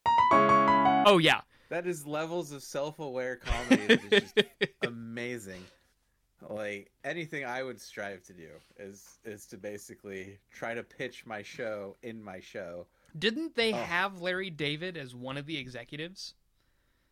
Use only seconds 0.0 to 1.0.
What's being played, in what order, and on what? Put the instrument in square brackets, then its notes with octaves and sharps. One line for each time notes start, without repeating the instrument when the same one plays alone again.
[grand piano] A#5
B5
C#3 G#3 C#4 E4 C#6
C#6
B5
F#5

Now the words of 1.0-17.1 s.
Oh yeah. that is levels of self-aware comedy that is just amazing. Like anything I would strive to do is is to basically try to pitch my show in my show. Didn't they Oh. have Larry David as one of the executives?